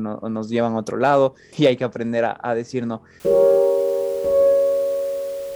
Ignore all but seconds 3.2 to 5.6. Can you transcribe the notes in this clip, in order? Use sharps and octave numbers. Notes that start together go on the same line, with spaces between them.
G4 A#4 C#5
C#5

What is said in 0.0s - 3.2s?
no, nos llevan a otro lado y hay que aprender a, decir no.